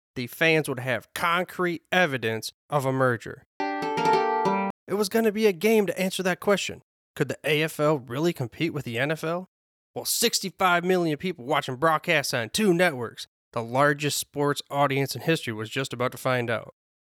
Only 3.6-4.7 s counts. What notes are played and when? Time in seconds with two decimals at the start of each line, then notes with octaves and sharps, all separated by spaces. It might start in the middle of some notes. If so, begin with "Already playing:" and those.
Already playing: D4 G4
3.82 A4
3.97 A#3 A#4
4.05 A4
4.13 G4
4.45 G3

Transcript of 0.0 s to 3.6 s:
the fans would have concrete evidence of a merger.